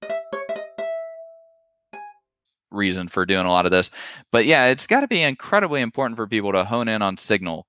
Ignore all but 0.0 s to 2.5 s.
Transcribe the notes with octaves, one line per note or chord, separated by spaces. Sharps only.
D#5
E5
C#5
E5
D#5
E5
G#5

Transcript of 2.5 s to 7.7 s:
reason for doing a lot of this. But yeah it's got to be incredibly important for people to hone in on signal